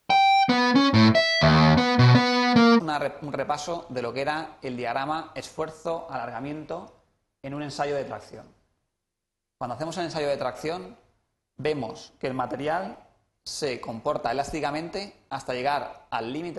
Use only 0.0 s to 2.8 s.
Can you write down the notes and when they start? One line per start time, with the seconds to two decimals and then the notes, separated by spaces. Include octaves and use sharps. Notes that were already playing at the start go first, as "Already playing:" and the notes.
0.10 G5
0.49 B3
0.76 C#4
0.94 A2
1.15 E5
1.41 D#2
1.78 B3
1.99 B2
2.15 B3
2.56 A#3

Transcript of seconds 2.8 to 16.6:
un repaso de lo que era el diagrama esfuerzo-alargamiento en un ensayo de tracción. Cuando hacemos el ensayo de tracción, vemos que el material se comporta elásticamente hasta llegar al límite